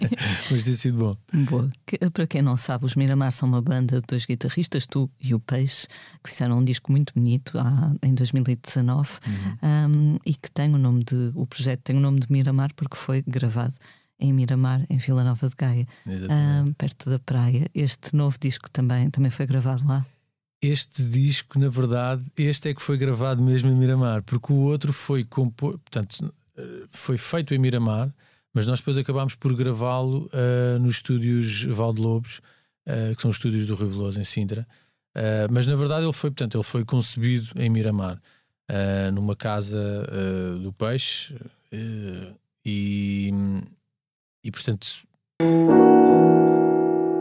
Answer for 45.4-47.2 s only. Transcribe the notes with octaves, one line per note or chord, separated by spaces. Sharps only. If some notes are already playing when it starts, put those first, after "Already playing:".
Already playing: E3
A#3 D4 F#4
E3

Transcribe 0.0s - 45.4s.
mas tem sido bom. Boa. Para quem não sabe, os Miramar são uma banda de dois guitarristas, tu e o Peixe, que fizeram um disco muito bonito há, em 2019 um, e que tem o nome de. O projeto tem o nome de Miramar porque foi gravado em Miramar, em Vila Nova de Gaia, um, perto da praia. Este novo disco também, também foi gravado lá. Este disco, na verdade, este é que foi gravado mesmo em Miramar, porque o outro foi compo... portanto, eh, foi feito em Miramar, mas nós depois acabámos por gravá-lo eh, nos estúdios Valdelobos, uh, que são os estúdios do Rio Veloso em Sintra. Eh, mas na verdade ele foi, portanto, ele foi concebido em Miramar, numa casa do peixe, e, e portanto